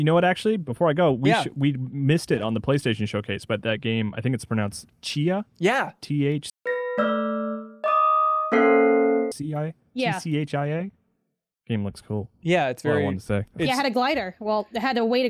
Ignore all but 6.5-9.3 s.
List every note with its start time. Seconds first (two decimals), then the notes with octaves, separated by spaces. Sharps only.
6.66 B4 A#6
6.98 A3 D5 E6 F6
7.84 D#5 D6 D#6
8.52 A#3 C#4 A4 C5 F5 C7